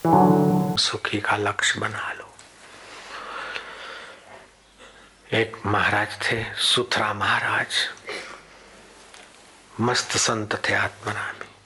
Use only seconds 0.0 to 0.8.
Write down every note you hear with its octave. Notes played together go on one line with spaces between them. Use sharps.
E3
D3 F#3